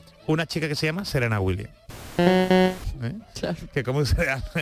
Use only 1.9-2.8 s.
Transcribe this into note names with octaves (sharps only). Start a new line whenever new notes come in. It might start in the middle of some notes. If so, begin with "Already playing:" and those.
F3
F#3
F#3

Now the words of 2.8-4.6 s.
¿eh? Que como se llama?